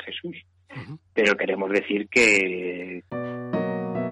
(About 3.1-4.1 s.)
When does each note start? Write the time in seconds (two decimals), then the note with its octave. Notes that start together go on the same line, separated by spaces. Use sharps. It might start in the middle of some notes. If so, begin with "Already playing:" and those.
3.12 B2 D5
3.53 F#3 A#3 D#5
3.95 B2 E5